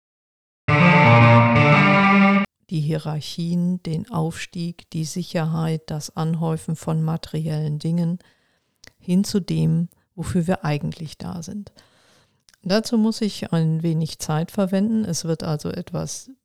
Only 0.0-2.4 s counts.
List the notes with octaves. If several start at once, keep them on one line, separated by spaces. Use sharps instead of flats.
D3
F3
D3
A#2
A#2
D3
G3